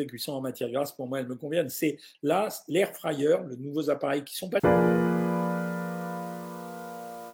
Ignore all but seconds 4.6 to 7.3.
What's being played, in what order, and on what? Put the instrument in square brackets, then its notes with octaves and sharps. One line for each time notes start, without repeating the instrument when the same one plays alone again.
[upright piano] F3 A#3 G#4 B4 D5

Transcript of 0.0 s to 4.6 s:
les cuissons en matière grasse, pour moi, elles me conviennent. C'est là, l'air fryer, le nouveaux appareils qui sont pas